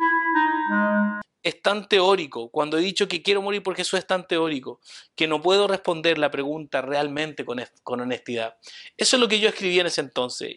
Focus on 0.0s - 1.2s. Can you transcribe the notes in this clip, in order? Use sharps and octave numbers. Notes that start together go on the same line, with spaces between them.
E4
D#4
G#3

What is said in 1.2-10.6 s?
es tan teórico. Cuando he dicho que quiero morir por Jesús es tan teórico que no puedo responder la pregunta realmente con, honestidad. Eso es lo que yo escribí en ese entonces.